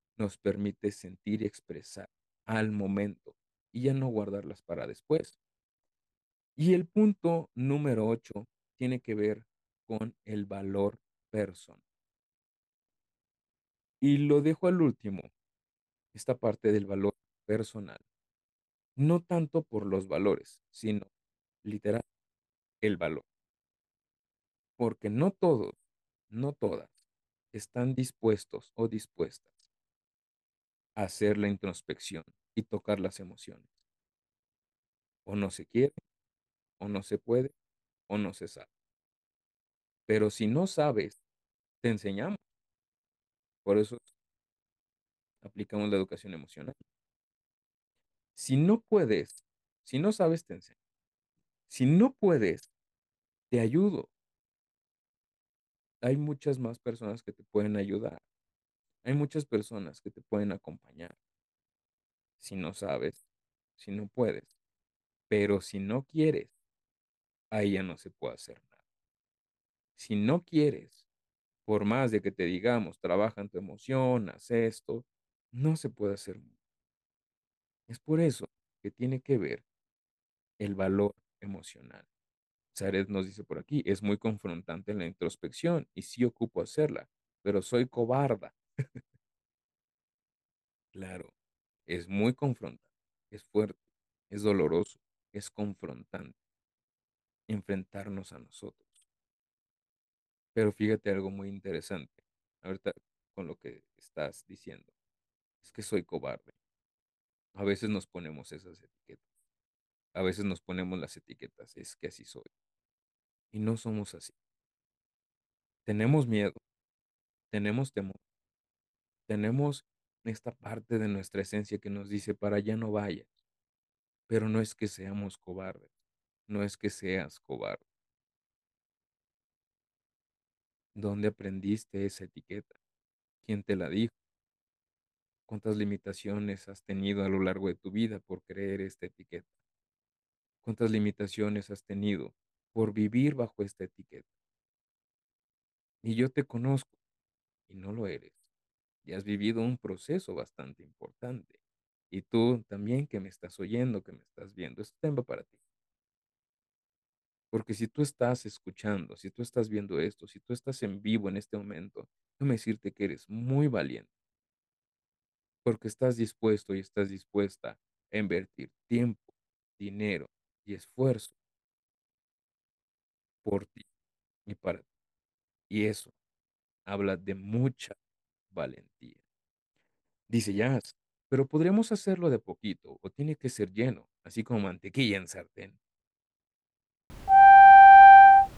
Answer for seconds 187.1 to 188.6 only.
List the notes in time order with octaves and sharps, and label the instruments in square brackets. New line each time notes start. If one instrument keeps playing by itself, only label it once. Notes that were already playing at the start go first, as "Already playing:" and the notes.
[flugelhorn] G5